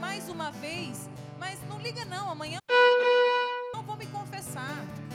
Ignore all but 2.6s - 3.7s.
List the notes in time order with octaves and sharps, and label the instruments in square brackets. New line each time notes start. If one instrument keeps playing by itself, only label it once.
[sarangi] B4
B4